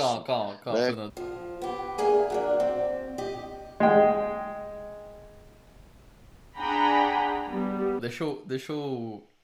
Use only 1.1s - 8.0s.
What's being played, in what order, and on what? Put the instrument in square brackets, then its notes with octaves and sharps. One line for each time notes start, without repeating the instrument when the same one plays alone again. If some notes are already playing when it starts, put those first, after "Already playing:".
[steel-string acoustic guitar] F3
B3 G4
D2 A#3 G#4 G#5
F#3 A#3 D4
C4
G4 D#5
[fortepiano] G#3 G5
[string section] D4 G#4 F#5 G5 A#5 B5
G3 B3